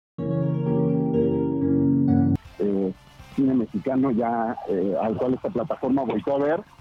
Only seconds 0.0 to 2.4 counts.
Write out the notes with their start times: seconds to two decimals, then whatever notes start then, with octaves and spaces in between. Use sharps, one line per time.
0.18 F#2 C#3 E3 A#3 C#4 C#5
0.31 C#5
0.42 A#4
0.54 A#4
0.66 F#2 C#3 E3 A#3 C#4 G4
0.89 G4
1.14 F#2 C#3 E3 A#3 C#4 A#4
1.61 F#2 C#3 E3 A#3 C#4
2.08 G2 E3 A#3 C#4 F#5